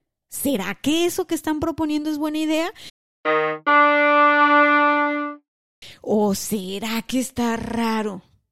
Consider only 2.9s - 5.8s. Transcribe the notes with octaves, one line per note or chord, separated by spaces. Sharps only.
D#3
D4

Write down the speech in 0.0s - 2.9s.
¿será que eso que están proponiendo es buena idea?